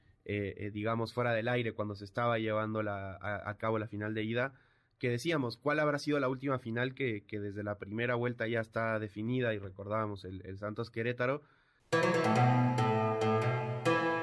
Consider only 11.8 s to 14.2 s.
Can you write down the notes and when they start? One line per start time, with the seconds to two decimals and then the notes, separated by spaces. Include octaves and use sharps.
11.93 E3
12.03 F#3
12.14 E3
12.24 A2
12.35 B2
12.78 A2
13.21 A2
13.42 B2
13.85 E3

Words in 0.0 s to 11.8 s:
eh, eh, digamos, fuera del aire cuando se estaba llevando a, cabo la final de ida, que decíamos, ¿cuál habrá sido la última final que, desde la primera vuelta ya está definida y recordábamos el Santos Querétaro?